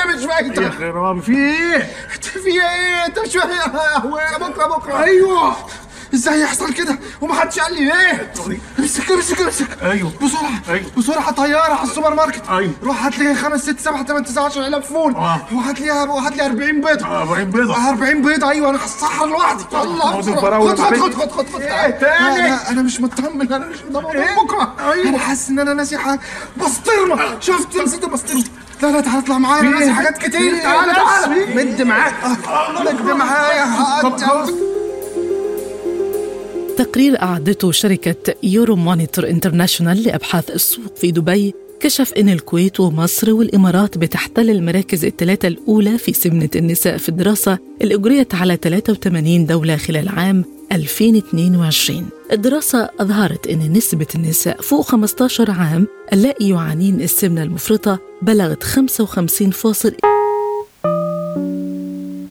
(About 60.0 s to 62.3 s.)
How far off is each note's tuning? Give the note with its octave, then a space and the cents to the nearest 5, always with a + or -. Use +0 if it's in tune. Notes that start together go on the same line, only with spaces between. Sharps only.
G#4 +0 A#5 +10
F3 -40 D5 +35 D#6 +0
F#3 -10 D4 -45